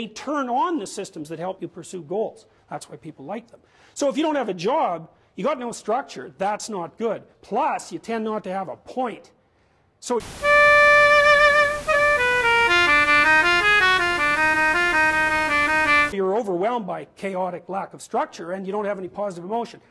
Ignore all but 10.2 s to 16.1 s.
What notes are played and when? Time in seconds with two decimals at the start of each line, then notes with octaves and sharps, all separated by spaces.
10.44 D5
11.88 D#5
11.93 D5
12.18 B4
12.43 A#4
12.68 F4
12.87 D4
13.05 D4
13.24 D#4
13.43 F4
13.62 G#4
13.81 F#4
13.99 F4
14.18 D4
14.36 D#4
14.55 D#4
14.74 F4
14.93 D#4
15.12 D#4
15.30 D#4
15.48 D4
15.67 D#4
15.86 D4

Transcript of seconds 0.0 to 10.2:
turn on the systems that help you pursue goals. That's why people like them. So if you don't have a job, you got no structure, that's not good. Plus, you tend not to have a point. So